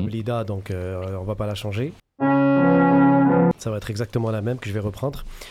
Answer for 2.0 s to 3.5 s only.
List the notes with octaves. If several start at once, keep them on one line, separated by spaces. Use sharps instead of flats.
C#3 C#4
F3 B3
C#3
F3 B3